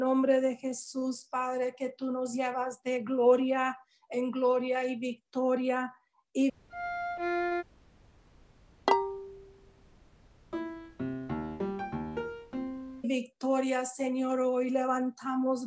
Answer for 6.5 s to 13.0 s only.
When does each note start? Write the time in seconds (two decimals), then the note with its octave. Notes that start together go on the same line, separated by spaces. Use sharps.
6.73 F5
7.20 F4
8.88 G4 A#5
10.53 E4
10.99 C3
11.29 D#2
11.60 G3
11.79 G5
11.92 D#2
12.17 A#4
12.53 C4